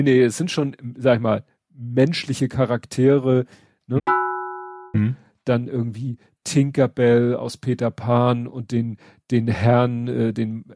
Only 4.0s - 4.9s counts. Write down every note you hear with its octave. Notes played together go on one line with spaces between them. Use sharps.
F#4 G#5 B5 E6 F#6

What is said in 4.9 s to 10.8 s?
Mhm. Dann irgendwie Tinkerbell aus Peter Pan und den den Herrn, äh, den